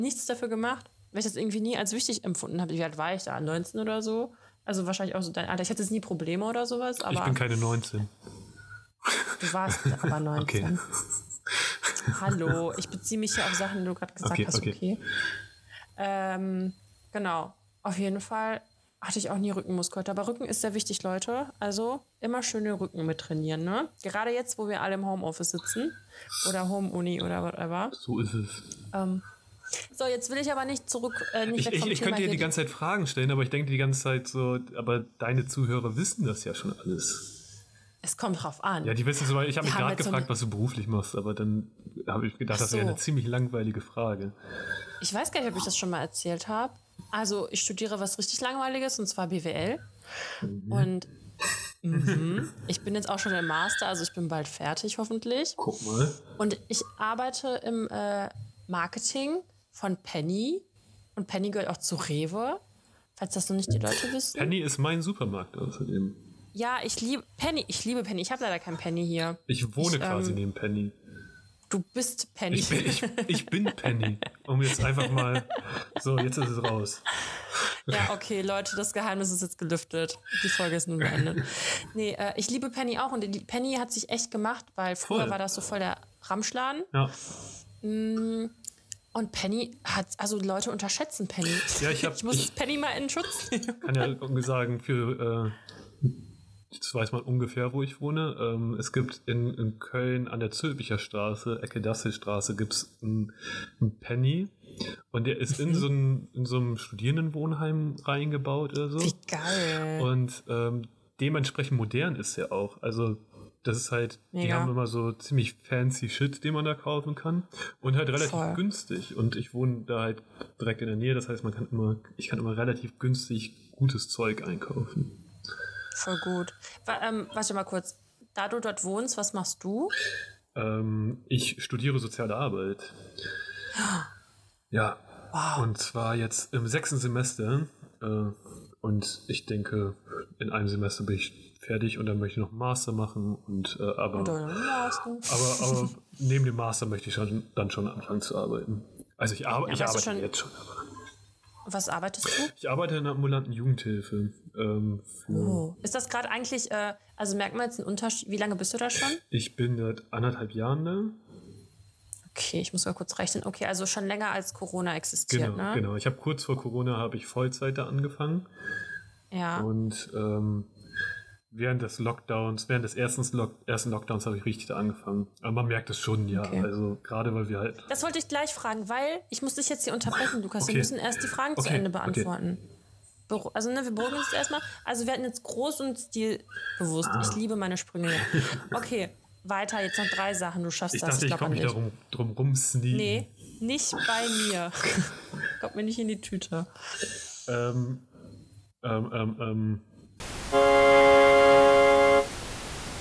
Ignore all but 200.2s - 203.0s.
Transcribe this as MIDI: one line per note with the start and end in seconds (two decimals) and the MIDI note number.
200.53 202.18 61
200.53 202.18 68
200.53 202.18 77
200.53 202.18 84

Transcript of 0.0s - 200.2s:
nichts dafür gemacht, weil ich das irgendwie nie als wichtig empfunden habe. Wie alt war ich da? 19 oder so? Also wahrscheinlich auch so dein Alter. Ich hatte jetzt nie Probleme oder sowas. Aber ich bin keine 19. Du warst aber 19. Okay. Hallo, ich beziehe mich hier auf Sachen, die du gerade gesagt okay, hast. Okay. okay. Ähm, genau. Auf jeden Fall hatte ich auch nie Rückenmuskulatur. Aber Rücken ist sehr wichtig, Leute. Also immer schöne Rücken mit trainieren, ne? Gerade jetzt, wo wir alle im Homeoffice sitzen oder Home-Uni oder whatever. So ist es. Ähm, so, jetzt will ich aber nicht zurück. Äh, nicht ich, ich, ich könnte dir die ganze Zeit Fragen stellen, aber ich denke die ganze Zeit so, aber deine Zuhörer wissen das ja schon alles. Es kommt drauf an. Ja, die wissen so, ich habe mich gerade gefragt, so was du beruflich machst, aber dann habe ich gedacht, so. das wäre eine ziemlich langweilige Frage. Ich weiß gar nicht, ob ich das schon mal erzählt habe. Also, ich studiere was richtig Langweiliges und zwar BWL. Mhm. Und mhm, ich bin jetzt auch schon im Master, also ich bin bald fertig, hoffentlich. Guck mal. Und ich arbeite im äh, Marketing von Penny. Und Penny gehört auch zu Rewe, falls das noch nicht die Leute wissen. Penny ist mein Supermarkt außerdem. Ja, ich liebe Penny. Ich liebe Penny. Ich habe leider kein Penny hier. Ich wohne ich, quasi ähm, neben Penny. Du bist Penny. Ich bin, ich, ich bin Penny. Um jetzt einfach mal. So, jetzt ist es raus. Ja, okay, Leute, das Geheimnis ist jetzt gelüftet. Die Folge ist nun beendet. Nee, äh, ich liebe Penny auch und die Penny hat sich echt gemacht, weil früher voll. war das so voll der Ramschladen. Ja. Mm, und Penny hat, also Leute unterschätzen Penny. Ja, ich, hab, ich muss ich Penny mal in Schutz nehmen. Kann ja irgendwie sagen, für jetzt weiß man ungefähr, wo ich wohne. Ähm, es gibt in, in Köln an der Zülpicher Straße, Ecke Dasselstraße, gibt's einen, einen Penny. Und der ist in so, einem, in so einem Studierendenwohnheim reingebaut oder so. Wie geil. Und ähm, dementsprechend modern ist er auch. Also das ist halt, Mega. die haben immer so ziemlich fancy Shit, den man da kaufen kann. Und halt relativ Voll. günstig. Und ich wohne da halt direkt in der Nähe. Das heißt, man kann immer, ich kann immer relativ günstig gutes Zeug einkaufen. Voll gut. Ähm, warte mal kurz. Da du dort wohnst, was machst du? Ähm, ich studiere soziale Arbeit. Ja. Wow. Und zwar jetzt im sechsten Semester. Äh, und ich denke, in einem Semester bin ich fertig und dann möchte ich noch einen Master machen. Und, äh, aber, Master. aber, aber neben dem Master möchte ich schon, dann schon anfangen zu arbeiten. Also ich, arbe ja, ich arbeite jetzt schon. Aber was arbeitest du? Ich arbeite in der ambulanten Jugendhilfe. Ähm, oh. Ist das gerade eigentlich, äh, also merkt man jetzt einen Unterschied? Wie lange bist du da schon? Ich bin seit anderthalb Jahren da. Okay, ich muss mal kurz rechnen. Okay, also schon länger als Corona existiert, genau, ne? Genau, ich habe kurz vor Corona habe ich Vollzeit da angefangen. Ja. Und ähm, während des Lockdowns, während des ersten, Lock ersten Lockdowns habe ich richtig da angefangen. Aber man merkt es schon, ja. Okay. Also gerade weil wir halt. Das wollte ich gleich fragen, weil ich muss dich jetzt hier unterbrechen, Lukas. Okay. Wir müssen erst die Fragen okay. zu Ende beantworten. Okay. Also, ne, wir beruhigen uns erstmal. Also, wir hatten jetzt groß und stilbewusst. Ah. Ich liebe meine Sprünge. Okay, weiter. Jetzt noch drei Sachen. Du schaffst ich das. Dachte, ich, ich komme nicht darum drum rumsneaken. Nee, nicht bei mir. Kommt mir nicht in die Tüte. Ähm, ähm, ähm, ähm.